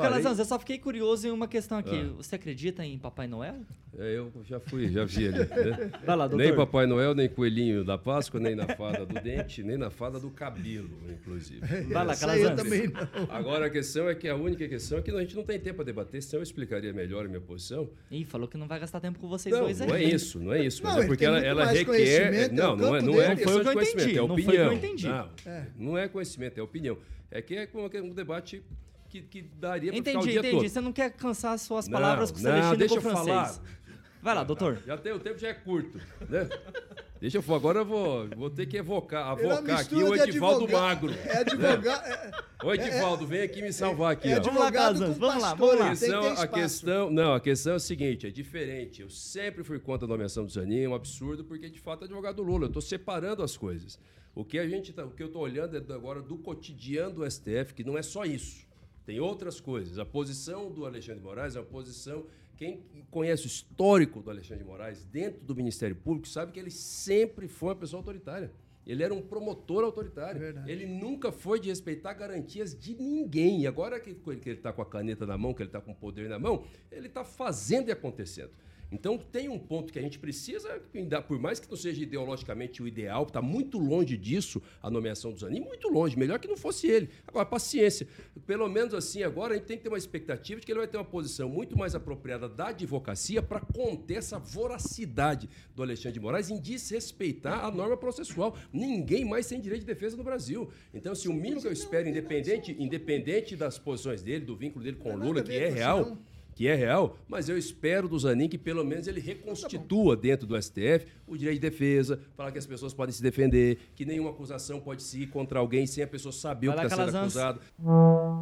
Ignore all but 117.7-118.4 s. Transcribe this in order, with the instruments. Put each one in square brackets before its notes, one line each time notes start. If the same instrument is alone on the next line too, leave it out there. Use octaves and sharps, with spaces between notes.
[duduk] E3